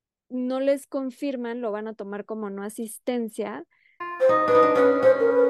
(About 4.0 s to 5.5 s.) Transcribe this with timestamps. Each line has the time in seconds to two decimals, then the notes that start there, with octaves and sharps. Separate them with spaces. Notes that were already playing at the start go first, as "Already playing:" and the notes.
Already playing: F4
4.20 C5
4.29 D#4
4.48 D4 B4
4.55 D#4
4.63 D4
4.75 C#4 B4
5.03 C#4 C5
5.20 A#4
5.31 B4